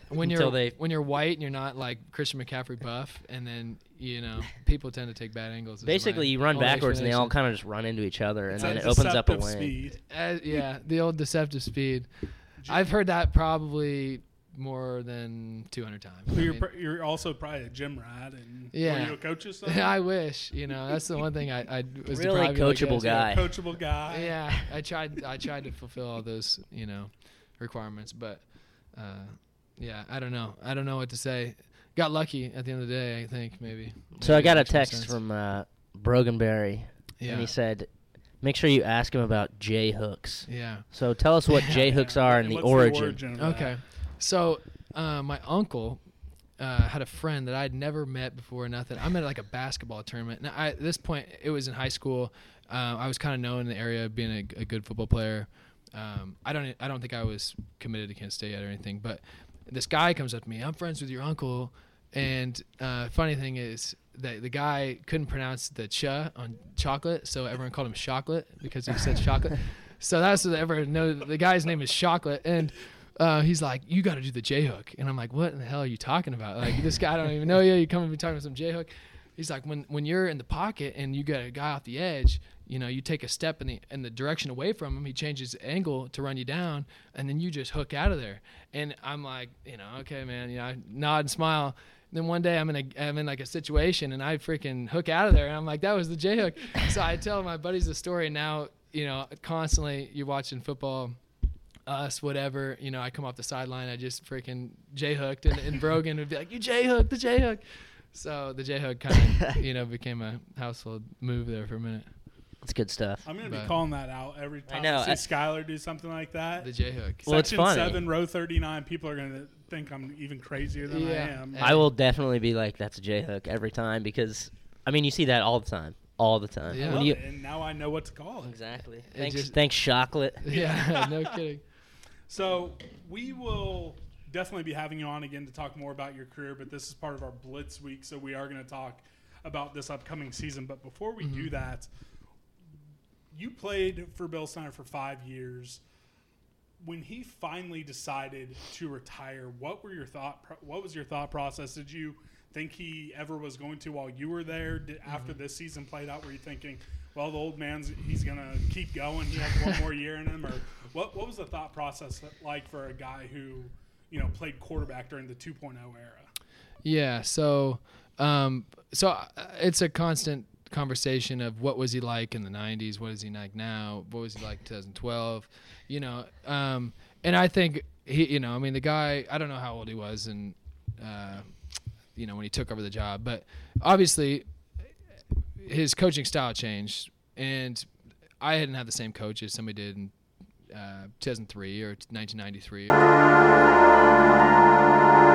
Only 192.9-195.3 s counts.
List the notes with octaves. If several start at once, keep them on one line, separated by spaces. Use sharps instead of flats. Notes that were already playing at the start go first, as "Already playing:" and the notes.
Already playing: D2 D3 G#3 D4 F4 B4
D#5
F5
G#5
G#5
A#5
B5
B5
A#5
A#5
A#5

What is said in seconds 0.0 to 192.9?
when until you're they when you're white and you're not like Christian McCaffrey buff, and then you know people tend to take bad angles. basically you run backwards and they all kind of just run into each other, and It's then it opens up a deceptive lane. Uh, yeah, the old deceptive speed. I've heard that probably more than 200 times. But you're, mean, pr- you're also probably a gym rat, and Yeah. were you a coach or something? I wish, you know, that's the one thing I, I was Really deprived of, I coachable guess. guy. coachable guy. Yeah, I tried. I tried to fulfill all those, you know, requirements, but uh, yeah, I don't know. I don't know what to say. Got lucky at the end of the day. I think maybe. So I got a text sense. from uh, Broganberry, Yeah. and he said, "Make sure you ask him about J hooks." Yeah. So tell us what J hooks are and the What's origin. of that? So uh, my uncle uh, had a friend that I'd never met before. Nothing. I'm at like a basketball tournament. Now, I, at this point, it was in high school. Uh, I was kind of known in the area being a, a good football player. Um, I don't. I don't think I was committed to K-State yet or anything. But this guy comes up to me. I'm friends with your uncle. And uh, funny thing is that the guy couldn't pronounce the ch on chocolate, so everyone called him chocolate because he said chocolate. So that's what everyone know. The guy's name is chocolate, and uh, he's like, "You got to do the J hook," and I'm like, "What in the hell are you talking about? Like this guy I don't even know you. You come and be talking about some J hook." He's like, "When when you're in the pocket and you got a guy off the edge, you know, you take a step in the in the direction away from him. He changes angle to run you down, and then you just hook out of there." And I'm like, you know, okay, man. You know, I nod and smile. then one day I'm in a I'm in like a situation and I freaking hook out of there and I'm like that was the J hook. so I tell my buddies the story and now you know constantly you're watching football us, whatever, you know, I come off the sideline, I just freaking J hooked, and, and Brogan would be like, "You J hooked, the J hook." So the J hook kind of, you know, became a household move there for a minute. It's good stuff. I'm going to be calling that out every time I, know, see I- Skylar do something like that. The J hook. Well, it's Section funny. 7, row 39, people are going to think I'm even crazier than I am. I will definitely be like, "That's a J hook" every time because, I mean, you see that all the time, all the time. Yeah. When you- and now I know what to call it. exactly. Thanks, just- thanks, chocolate. Yeah, no kidding. So we will definitely be having you on again to talk more about your career, but this is part of our Blitz week, so we are going to talk about this upcoming season. But before we do mm-hmm. that, you played for Bill Snyder for five years. When he finally decided to retire, what were your thought? Pro- what was your thought process? Did you think he ever was going to while you were there? Did, After mm-hmm. this season played out, were you thinking, well, the old man's he's gonna keep going. He has one more year in him, or what? What was the thought process like for a guy who, you know, played quarterback during the 2.0 era? Yeah. So, um, so uh, it's a constant conversation of what was he like in the 90s what is he like now what was he like 2012 you know um, and i think he you know i mean the guy i don't know how old he was and uh, you know when he took over the job but obviously his coaching style changed and i hadn't had the same coach as somebody did in uh, 2003 or 1993